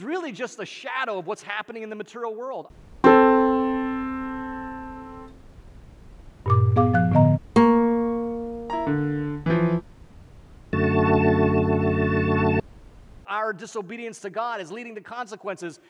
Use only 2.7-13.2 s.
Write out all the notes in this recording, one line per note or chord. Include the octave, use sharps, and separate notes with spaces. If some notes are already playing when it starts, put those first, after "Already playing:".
C4 A4
G2 A#2 D6
B3 G#4 F5 D6
F3 F5 F#6
A2 D3 B3 D#5 A#5
A#3 C#6
E4 A#5
D3
E3 F3
F#2 D3 A3 F#4 A5